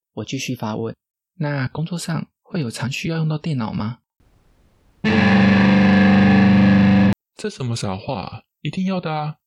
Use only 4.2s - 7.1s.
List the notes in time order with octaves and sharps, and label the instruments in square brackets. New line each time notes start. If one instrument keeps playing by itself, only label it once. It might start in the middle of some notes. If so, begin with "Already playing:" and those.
[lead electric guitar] G2 A3